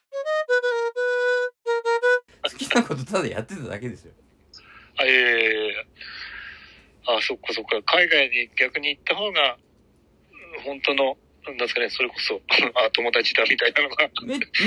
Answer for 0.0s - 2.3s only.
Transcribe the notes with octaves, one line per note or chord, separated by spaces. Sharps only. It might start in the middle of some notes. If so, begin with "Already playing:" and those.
C#5
D#5
B4
B4
A#4
B4
A#4
A#4
B4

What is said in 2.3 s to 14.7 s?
好きなことただやってただけですよ。あ、いやいやいやあ、そっかそっか。海外に逆に行った方が、うん本当の、なんですかね、それこそ、あ、友達だみたいなのが、め、めっ